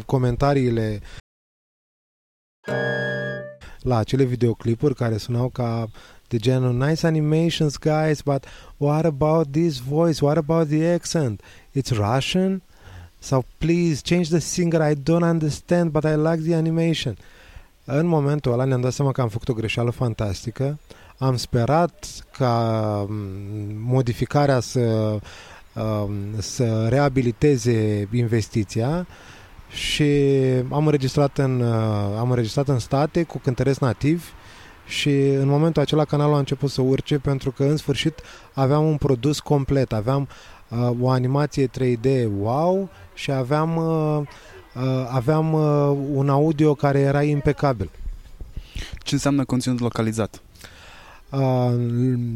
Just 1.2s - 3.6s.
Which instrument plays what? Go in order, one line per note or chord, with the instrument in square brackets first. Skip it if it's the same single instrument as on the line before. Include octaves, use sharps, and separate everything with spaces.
[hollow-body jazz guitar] B1 G#3 [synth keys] C3 G3 A#4 [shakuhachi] D5 [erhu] G#6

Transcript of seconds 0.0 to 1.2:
comentariile